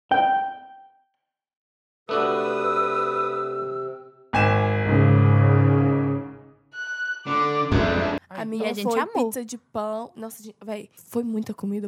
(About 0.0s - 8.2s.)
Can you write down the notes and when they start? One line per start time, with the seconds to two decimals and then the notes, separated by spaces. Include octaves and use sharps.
0.11 G5
2.09 C3 A3 D4 F#4 B4 D#6 E6
4.33 G#1 G#5 E7
4.81 G#2 C#3
6.74 F#6
7.27 D3 D6
7.72 F2 G#3 D4 E5